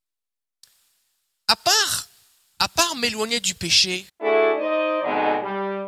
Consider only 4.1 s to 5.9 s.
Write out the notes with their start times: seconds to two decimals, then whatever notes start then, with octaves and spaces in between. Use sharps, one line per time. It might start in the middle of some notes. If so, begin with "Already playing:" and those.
4.21 A3 D4 E4 F#4 G#4 A4
4.58 D#4 C5 D5 D#5
5.03 F2 B2 D3 G#3 C4 D#4
5.42 G3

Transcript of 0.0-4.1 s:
à part, m'éloigner du péché